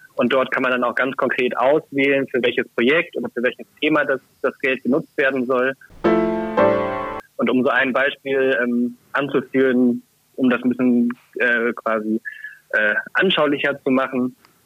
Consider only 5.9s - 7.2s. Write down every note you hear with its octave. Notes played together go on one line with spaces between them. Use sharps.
F3 A3 E4
A2 G3 D4 A4 C5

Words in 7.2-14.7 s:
Und um so ein Beispiel ähm, anzuführen, um das ein bisschen äh, quasi äh, anschaulicher zu machen,